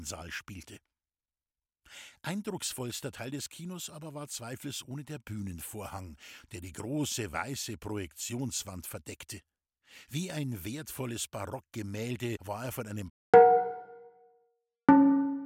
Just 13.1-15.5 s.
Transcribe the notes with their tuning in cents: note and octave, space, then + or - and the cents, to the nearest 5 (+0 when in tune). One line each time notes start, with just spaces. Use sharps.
A#4 +10 F#5 -10
C#4 +0 A5 +0